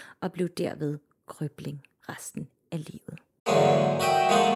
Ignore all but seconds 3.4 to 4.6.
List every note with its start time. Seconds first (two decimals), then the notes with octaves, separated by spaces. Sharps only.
3.46 G#2 D3 E3 F#3 G#3 A#3
4.00 F#4 D#5 E5 G5
4.29 F3 G#3 A#3 D#4 F#4 A4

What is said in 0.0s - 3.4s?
og blev derved krøbling resten af livet.